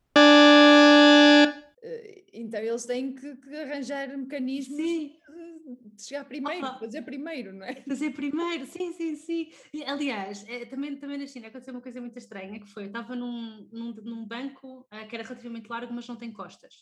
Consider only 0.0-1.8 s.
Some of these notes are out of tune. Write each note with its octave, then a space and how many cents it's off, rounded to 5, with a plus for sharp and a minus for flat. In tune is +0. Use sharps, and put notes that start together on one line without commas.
D4 +0 D5 +0 G#5 +0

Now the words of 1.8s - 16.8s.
então eles têm que, que arranjar mecanismos sim. de chegar primeiro, fazer primeiro, não é? Fazer primeiro, sim, sim, sim. Aliás, é, também, também na China aconteceu uma coisa muito estranha que foi, eu estava num, num, num banco uh, que era relativamente largo, mas não tem costas.